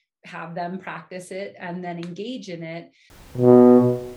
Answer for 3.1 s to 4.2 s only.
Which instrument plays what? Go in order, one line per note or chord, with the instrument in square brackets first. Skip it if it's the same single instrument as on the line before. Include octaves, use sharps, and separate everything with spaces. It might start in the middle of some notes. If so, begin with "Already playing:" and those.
[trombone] B2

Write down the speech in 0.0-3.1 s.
have them practice it, and then engage in it.